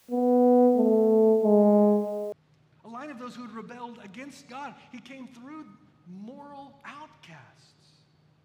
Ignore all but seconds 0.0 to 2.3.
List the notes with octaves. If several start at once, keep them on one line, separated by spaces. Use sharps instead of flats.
B3
A3
G#3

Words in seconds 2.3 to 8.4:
a line of those who had rebelled against God. He came through moral outcasts.